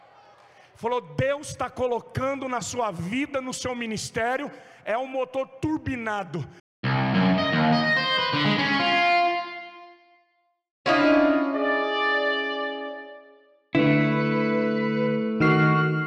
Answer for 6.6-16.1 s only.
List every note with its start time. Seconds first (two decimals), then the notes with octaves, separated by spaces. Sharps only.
6.84 C2
7.14 F#2
7.38 D#5
7.52 D#2
7.73 D#5
7.97 C5
8.19 B4
8.33 D3
8.45 G#3
8.58 C#4
8.80 F4
10.86 C#4 D4 E4 F4 D#5 F5
11.52 G#4 D5
13.75 D3 A3 E4 B4
15.40 D#3 F#4 F6 C7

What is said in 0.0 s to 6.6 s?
Falou, Deus está colocando na sua vida, no seu ministério, é um motor turbinado.